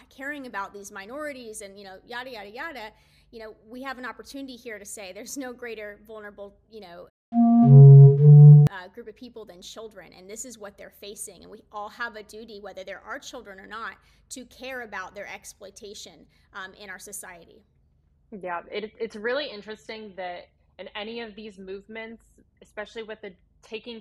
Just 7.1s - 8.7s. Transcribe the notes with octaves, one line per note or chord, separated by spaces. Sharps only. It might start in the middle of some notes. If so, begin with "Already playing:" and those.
A#3
C#3
D3